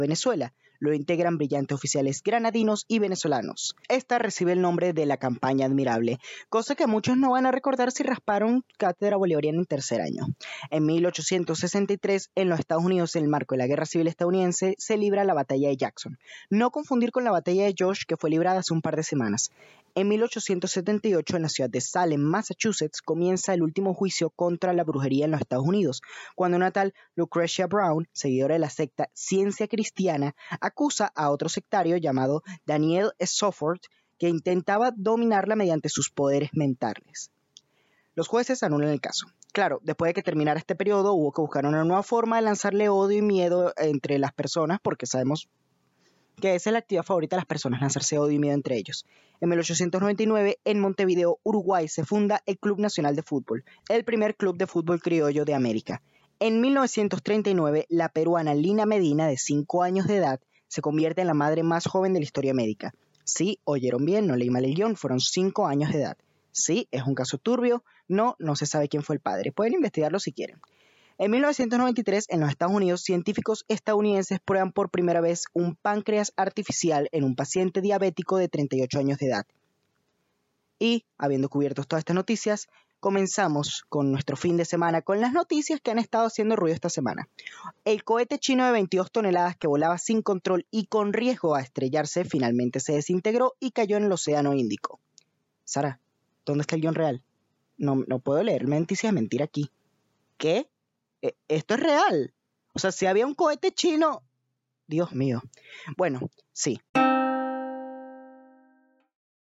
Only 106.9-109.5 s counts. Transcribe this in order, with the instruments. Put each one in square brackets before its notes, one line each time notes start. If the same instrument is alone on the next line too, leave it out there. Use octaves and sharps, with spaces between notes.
[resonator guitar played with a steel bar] C4 D#4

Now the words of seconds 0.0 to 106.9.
Venezuela. Lo integran brillantes oficiales granadinos y venezolanos. Esta recibe el nombre de la campaña admirable, cosa que muchos no van a recordar si rasparon cátedra bolivariana en tercer año. En 1863, en los Estados Unidos, en el marco de la Guerra Civil estadounidense, se libra la batalla de Jackson. No confundir con la batalla de Josh, que fue librada hace un par de semanas. En 1878, en la ciudad de Salem, Massachusetts, comienza el último juicio contra la brujería en los Estados Unidos, cuando una tal Lucretia Brown, seguidora de la secta Ciencia Cristiana, acusa a otro sectario llamado Daniel Sofford que intentaba dominarla mediante sus poderes mentales. Los jueces anulan el caso. Claro, después de que terminara este periodo hubo que buscar una nueva forma de lanzarle odio y miedo entre las personas, porque sabemos que es la actividad favorita de las personas, lanzarse odio y miedo entre ellos. En 1899, en Montevideo, Uruguay, se funda el Club Nacional de Fútbol, el primer club de fútbol criollo de América. En 1939, la peruana Lina Medina, de 5 años de edad, se convierte en la madre más joven de la historia médica. Sí, oyeron bien, no leí mal el guion, fueron 5 años de edad. Sí, es un caso turbio, no, no se sabe quién fue el padre, pueden investigarlo si quieren. En 1993, en los Estados Unidos, científicos estadounidenses prueban por primera vez un páncreas artificial en un paciente diabético de 38 años de edad. Y, habiendo cubierto todas estas noticias, comenzamos con nuestro fin de semana con las noticias que han estado haciendo ruido esta semana. El cohete chino de 22 toneladas que volaba sin control y con riesgo a estrellarse finalmente se desintegró y cayó en el Océano Índico. Sara, ¿dónde está el guion real? No, no puedo leer noticias de mentir aquí. ¿Qué? E, esto es real. O sea, si había un cohete chino... Dios mío. Bueno, sí,